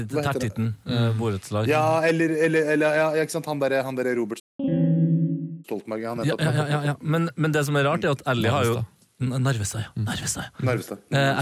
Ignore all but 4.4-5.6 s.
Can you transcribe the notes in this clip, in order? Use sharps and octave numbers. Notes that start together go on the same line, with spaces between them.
D#3 E3 C4 C#4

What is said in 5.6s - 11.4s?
Stoltenberg. Han ja, ja, ja, ja, ja. Men, men det som er rart, er at Ellie har jo Narvestad. ja. Narvestad, ja. Narvestad, Eh,